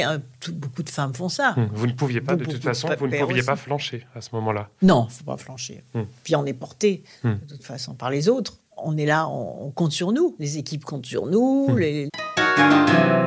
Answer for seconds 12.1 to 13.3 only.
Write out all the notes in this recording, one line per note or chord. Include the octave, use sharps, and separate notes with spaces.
D#5 B5
D#4 F#4 A#4 C#5 A5
G2 D3 A#4 F5 G#5
D#4 F4 G4 A5
C3 E3 F#3